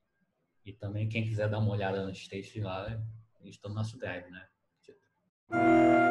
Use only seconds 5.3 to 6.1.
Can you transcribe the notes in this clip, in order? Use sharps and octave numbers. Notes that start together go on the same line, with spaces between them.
B2 E4 F5